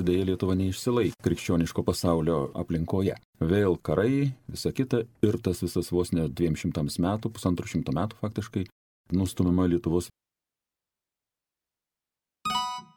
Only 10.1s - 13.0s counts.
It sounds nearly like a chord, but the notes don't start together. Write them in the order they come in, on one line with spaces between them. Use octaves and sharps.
D#6 F#5 B5